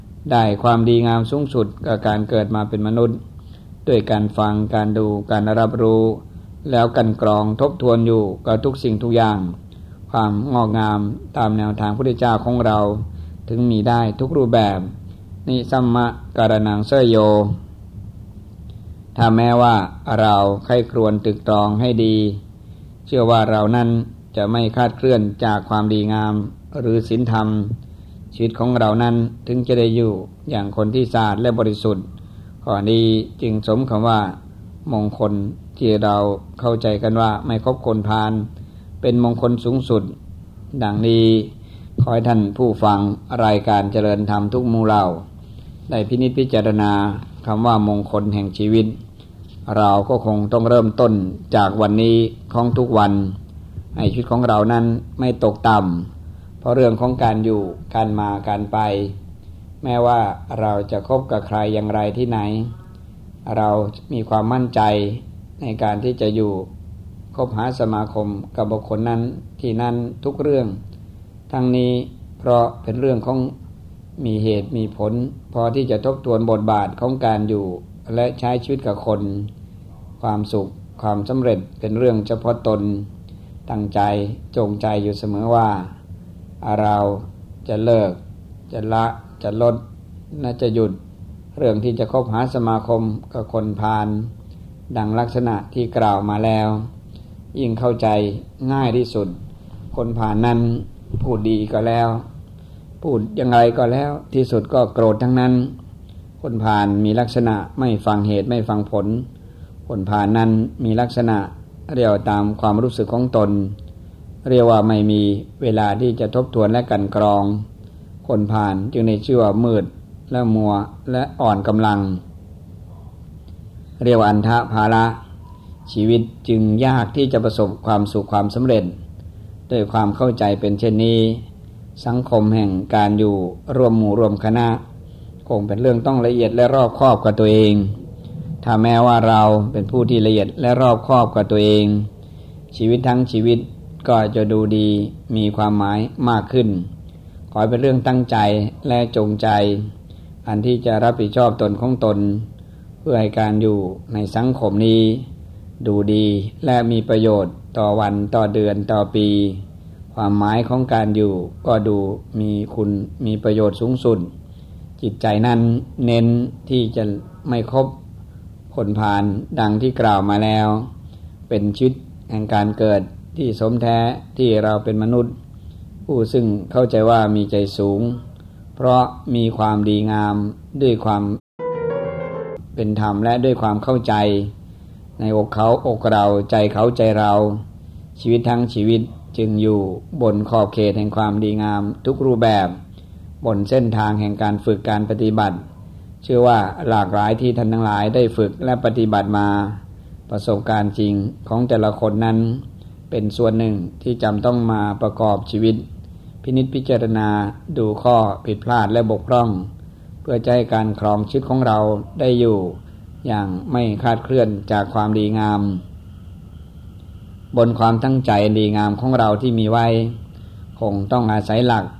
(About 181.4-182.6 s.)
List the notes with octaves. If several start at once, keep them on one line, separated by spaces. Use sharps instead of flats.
E3 B4
E2 A#4
C3 C#5
E2 C5
G#3 C5
A4